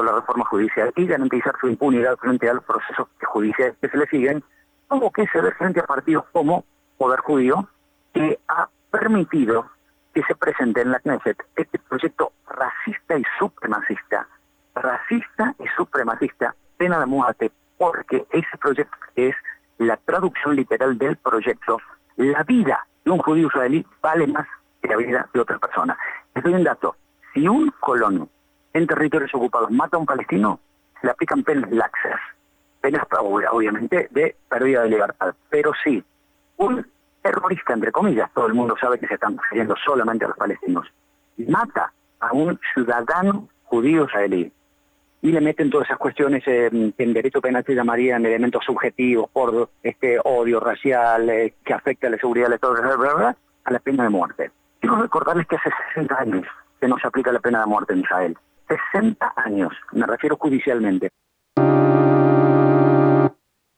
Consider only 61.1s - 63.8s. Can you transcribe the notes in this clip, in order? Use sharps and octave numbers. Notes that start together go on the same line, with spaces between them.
C#3 D4 D#4 F4 G4